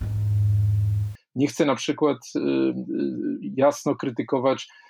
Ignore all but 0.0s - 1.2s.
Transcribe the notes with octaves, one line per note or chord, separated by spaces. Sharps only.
E2 G#2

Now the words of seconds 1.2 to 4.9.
Nie chce na przykład jasno krytykować